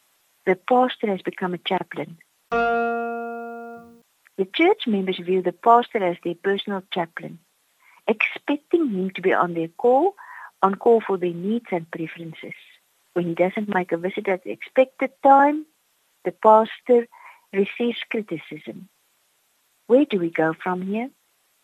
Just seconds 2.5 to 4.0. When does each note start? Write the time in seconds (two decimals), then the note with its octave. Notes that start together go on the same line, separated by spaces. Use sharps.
2.52 A#3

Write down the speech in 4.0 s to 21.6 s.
The church members view the pastor as their personal chaplain, expecting him to be on their call, on call for their needs and preferences. When he doesn't make a visit at the expected time, the pastor receives criticism. Where do we go from here?